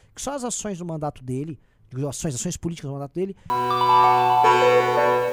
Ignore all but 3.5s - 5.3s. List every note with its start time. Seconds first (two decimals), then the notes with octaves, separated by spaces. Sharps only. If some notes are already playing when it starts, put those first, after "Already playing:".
Already playing: B2 B5
3.70 D6
3.81 B5
3.89 A5
4.04 F#5
4.17 A5
4.30 B5
4.44 B2 A4
4.62 B4
4.80 B4
4.97 B2 D5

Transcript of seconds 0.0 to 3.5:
que só as ações do mandato dele, ações, ações políticas do mandato dele,